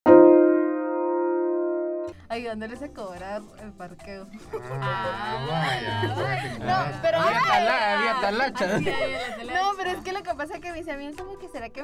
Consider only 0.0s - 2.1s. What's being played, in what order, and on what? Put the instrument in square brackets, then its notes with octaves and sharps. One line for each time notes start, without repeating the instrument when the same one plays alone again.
[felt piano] D#4 F4 C5